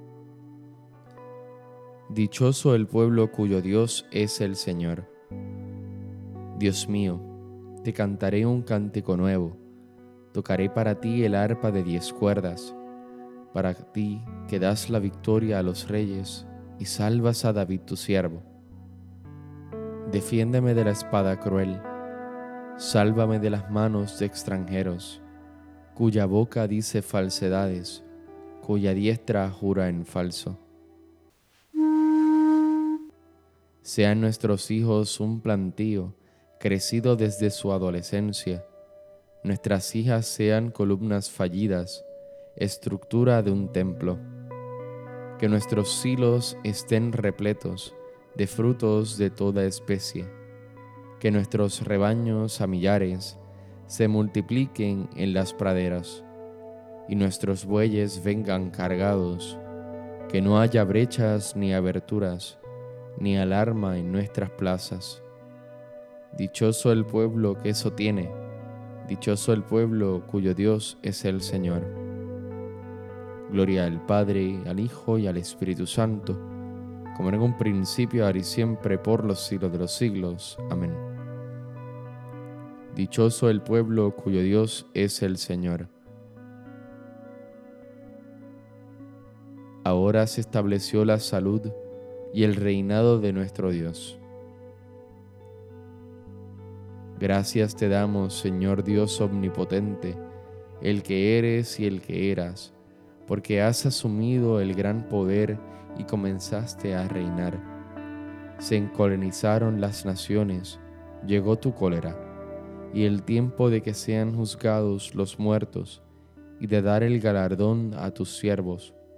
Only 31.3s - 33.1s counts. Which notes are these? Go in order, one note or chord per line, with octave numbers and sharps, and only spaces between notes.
D#4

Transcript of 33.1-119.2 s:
Sean nuestros hijos un plantío crecido desde su adolescencia, nuestras hijas sean columnas fallidas, estructura de un templo. Que nuestros silos estén repletos de frutos de toda especie. Que nuestros rebaños a millares se multipliquen en las praderas y nuestros bueyes vengan cargados. Que no haya brechas ni aberturas, ni alarma en nuestras plazas. Dichoso el pueblo que eso tiene Dichoso el pueblo cuyo Dios es el Señor. Gloria al Padre, al Hijo y al Espíritu Santo, como en un principio, ahora y siempre, por los siglos de los siglos. Amén. Dichoso el pueblo cuyo Dios es el Señor. Ahora se estableció la salud y el reinado de nuestro Dios Gracias te damos, Señor Dios omnipotente, el que eres y el que eras, porque has asumido el gran poder y comenzaste a reinar. Se encolonizaron las naciones, llegó tu cólera, y el tiempo de que sean juzgados los muertos, y de dar el galardón a tus siervos,